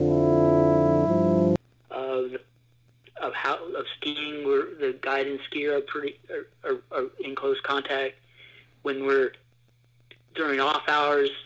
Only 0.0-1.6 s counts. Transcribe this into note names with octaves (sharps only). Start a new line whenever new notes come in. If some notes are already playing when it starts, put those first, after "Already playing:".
Already playing: F2 D3 F3
E4
G2 F3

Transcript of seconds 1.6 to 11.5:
of of how of skiing where the guide and skier are pretty are, are, are in close contact when we're during off hours